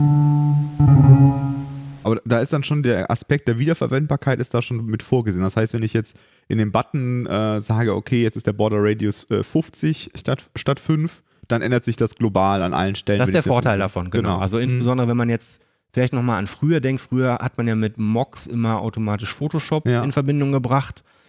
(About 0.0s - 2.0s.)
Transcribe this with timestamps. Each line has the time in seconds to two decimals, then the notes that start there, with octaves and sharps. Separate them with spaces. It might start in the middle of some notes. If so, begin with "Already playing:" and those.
Already playing: D3
0.80 D3
0.88 C#3
0.96 C3
1.04 C#3